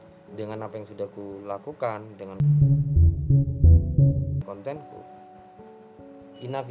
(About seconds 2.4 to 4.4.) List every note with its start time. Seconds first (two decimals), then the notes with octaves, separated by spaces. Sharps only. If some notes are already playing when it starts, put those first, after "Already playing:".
Already playing: D3
2.61 C#3
2.96 E2
3.30 C#3
3.63 E2
3.98 C#3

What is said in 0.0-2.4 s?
dengan apa yang sudah aku lakukan dengan